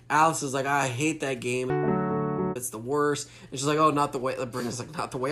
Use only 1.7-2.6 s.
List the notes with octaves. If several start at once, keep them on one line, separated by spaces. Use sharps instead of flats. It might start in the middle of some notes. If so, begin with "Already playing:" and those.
Already playing: D3 F#4
F#3 A3
D3
F#3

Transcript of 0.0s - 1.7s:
Alice is like, "I hate that game.